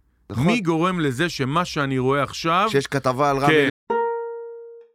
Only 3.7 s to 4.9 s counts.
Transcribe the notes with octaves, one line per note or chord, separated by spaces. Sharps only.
A#4